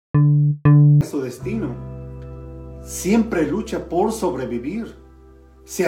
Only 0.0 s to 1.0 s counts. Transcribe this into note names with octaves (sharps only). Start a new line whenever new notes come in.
D3
D3